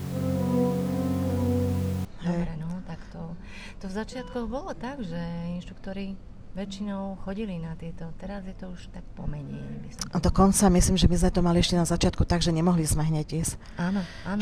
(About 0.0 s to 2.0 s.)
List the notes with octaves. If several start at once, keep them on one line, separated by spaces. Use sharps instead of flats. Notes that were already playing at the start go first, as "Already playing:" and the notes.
Already playing: F#2 C#3
C4
B3
C4
B3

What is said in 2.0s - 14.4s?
Dobre, no, tak to, to v začiatkoch bolo tak, že inštruktori väčšinou chodili na tieto, teraz je to už tak pomenej, by som A dokonca myslím, že my sme to mali ešte na začiatku tak, že nemohli sme hneď ísť. Áno, áno.